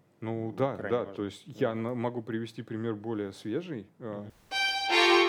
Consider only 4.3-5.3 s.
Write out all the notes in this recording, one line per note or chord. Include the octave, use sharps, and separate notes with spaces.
G5
F4 G4 A4 G5 A#5 C#6